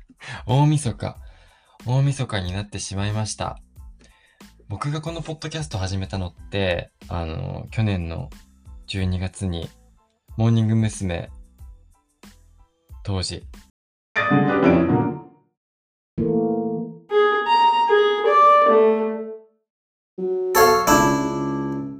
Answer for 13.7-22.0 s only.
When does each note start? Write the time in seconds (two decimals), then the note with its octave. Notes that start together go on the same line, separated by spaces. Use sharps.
14.16 D5 D#6 A6 A#6 D7
14.30 D3 G#3
14.47 C#4 D4 G4 B4 D5
14.63 F2 E4 C#5 D7
14.76 E3
14.88 A#2 D3 F#3 A#3
16.18 E3 A3 A#3
17.11 G#4
17.47 A#5
17.89 G#4
18.26 D5
18.68 A3
20.18 F#3
20.55 A4 C#5 F5
20.87 C#2 D4 E4
21.20 C#2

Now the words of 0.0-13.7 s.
大晦日。大晦日になってしまいました。僕がこのポッドキャスト始めたのって、あの、去年の 12月に、モーニング娘。当時、